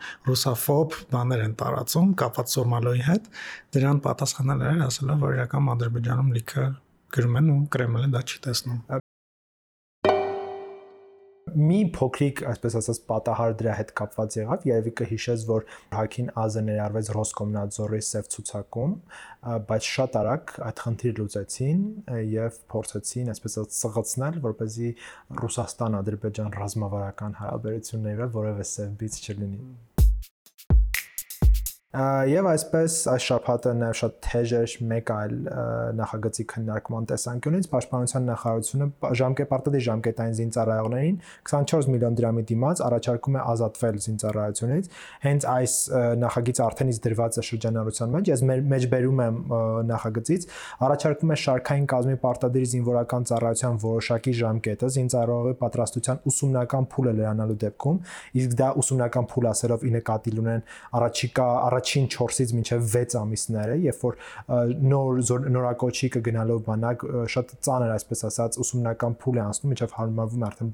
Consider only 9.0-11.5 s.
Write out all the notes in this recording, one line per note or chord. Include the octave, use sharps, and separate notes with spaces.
G4 D#5 F#5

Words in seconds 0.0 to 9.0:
ռուսաֆոբ բաներ են տարածում կապված Սոմալոյի հետ, դրան պատասխանել էր ասելով, որ իրական Ադրբեջանում լիքը գրում են ու Կրեմլը դա չի տեսնում։